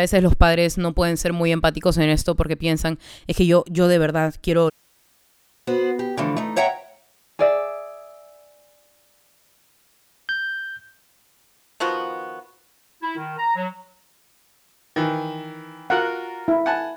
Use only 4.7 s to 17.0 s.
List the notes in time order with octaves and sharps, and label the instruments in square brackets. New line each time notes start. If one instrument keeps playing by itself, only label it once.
[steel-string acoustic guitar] B3 F#4 C5
G4
D3 E3 F3 A3
A3 D#4
C#5 E5 F#5 G5 A#5
[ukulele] G#4 D5 E5
[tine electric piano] G6
[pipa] D#3 F3 B3 F#4
[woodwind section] E4
D#3
A#5
F#3
[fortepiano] D#3 E3
[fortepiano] F4 F#4 A#4 [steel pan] F#5
[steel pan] E4
[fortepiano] F#5 G#5 A5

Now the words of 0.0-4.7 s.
a veces los padres no pueden ser muy empáticos en esto porque piensan, es que yo, yo de verdad quiero